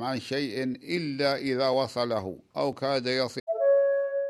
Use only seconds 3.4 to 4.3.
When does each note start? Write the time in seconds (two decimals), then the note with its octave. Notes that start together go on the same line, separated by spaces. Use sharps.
3.47 E5
3.53 A4
3.59 C#5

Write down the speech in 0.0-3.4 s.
عن شيء إلا إذا وصله أو كاد يصل